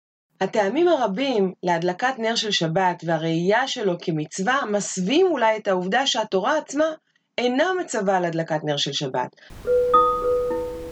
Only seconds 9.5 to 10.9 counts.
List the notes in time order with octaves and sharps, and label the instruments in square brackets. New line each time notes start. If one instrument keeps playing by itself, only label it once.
[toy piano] G#4 B4
E4 D#6
G#4 B4
E4